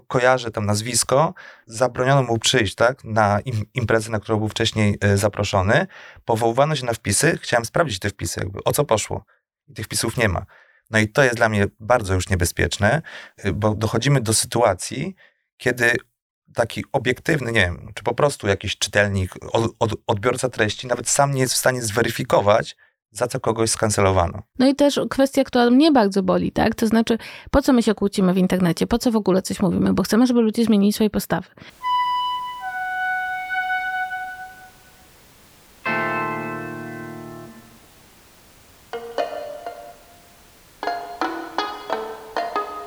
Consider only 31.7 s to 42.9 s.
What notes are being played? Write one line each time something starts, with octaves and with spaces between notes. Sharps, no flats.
B5
F#5
D#2 A#2 A3 C5
A#3
D5 D#5 F5
F5
G#4 F5
E4 F#4
G#4
A3 E5
D#5 F5
G#4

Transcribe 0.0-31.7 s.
kojarzę tam nazwisko, zabroniono mu przyjść, tak, na im, imprezę, na którą był wcześniej y, zaproszony, powoływano się na wpisy, chciałem sprawdzić te wpisy, jakby o co poszło. I tych wpisów nie ma. No i to jest dla mnie bardzo już niebezpieczne, y, bo dochodzimy do sytuacji, kiedy taki obiektywny, nie wiem, czy po prostu jakiś czytelnik, od, od, odbiorca treści nawet sam nie jest w stanie zweryfikować, za co kogoś skancelowano. No i też kwestia, która mnie bardzo boli, tak? To znaczy, po co my się kłócimy w internecie? Po co w ogóle coś mówimy? Bo chcemy, żeby ludzie zmienili swoje postawy.